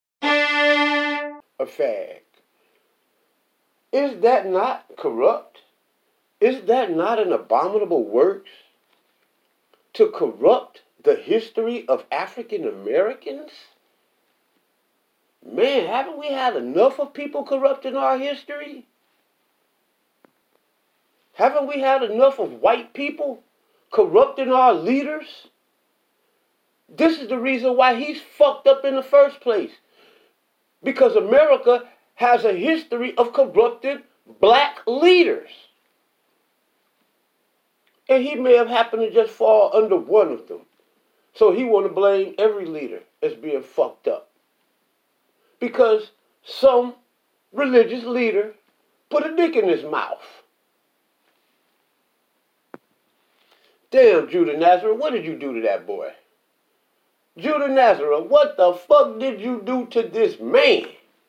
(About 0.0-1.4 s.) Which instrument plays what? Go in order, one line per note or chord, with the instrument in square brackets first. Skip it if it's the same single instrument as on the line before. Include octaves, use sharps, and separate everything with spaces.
[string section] D4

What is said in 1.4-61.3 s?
a fag. Is that not corrupt? Is that not an abominable works? To corrupt the history of African Americans? Man, haven't we had enough of people corrupting our history? Haven't we had enough of white people corrupting our leaders? This is the reason why he's fucked up in the first place. Because America has a history of corrupted black leaders. And he may have happened to just fall under one of them. So he want to blame every leader as being fucked up. Because some religious leader put a dick in his mouth. Damn, Judah Nazareth, what did you do to that boy? Judah Nazareth, what the fuck did you do to this man?